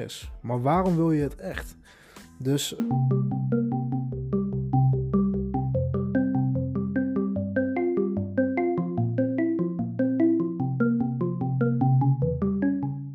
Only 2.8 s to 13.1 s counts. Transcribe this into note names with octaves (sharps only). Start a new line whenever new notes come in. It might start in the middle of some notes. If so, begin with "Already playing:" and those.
Already playing: A#3
C3
G3
C3
A#3
C3
C3
C2
G3
C2
C3
C2
G3
C2
C3
F2
G3
C4
C3
F2
G3
C4
G3
G2
C4
F4
G3
G2
C4
F4
F3
A#2
C4
E4
F3
A#2
C4
E4
F3
C3
A#3
C3
F3
C3
A#3
C3
C#3
E2
G3
C#4
C#3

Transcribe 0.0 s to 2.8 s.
is. Maar waarom wil je het echt? Dus